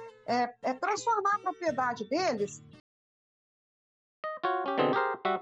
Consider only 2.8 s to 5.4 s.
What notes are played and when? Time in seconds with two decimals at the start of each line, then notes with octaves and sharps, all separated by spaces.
4.24 D#5
4.44 F4 F#4 C#5
4.66 C#4 G4
4.78 B2 D3 E3 C4 G#4
4.93 G4 G#4 A#4 C5
5.25 G3 F#4 E5